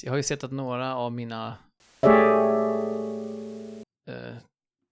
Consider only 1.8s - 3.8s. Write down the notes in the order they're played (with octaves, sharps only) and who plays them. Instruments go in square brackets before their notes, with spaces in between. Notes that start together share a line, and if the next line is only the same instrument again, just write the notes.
[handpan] A3 G4 G#4 C#5 D5 E5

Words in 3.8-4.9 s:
eh,